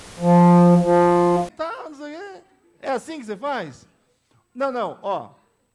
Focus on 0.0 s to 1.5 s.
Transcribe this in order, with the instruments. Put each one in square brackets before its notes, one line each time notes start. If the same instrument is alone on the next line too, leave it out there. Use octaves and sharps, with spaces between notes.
[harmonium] F3
F3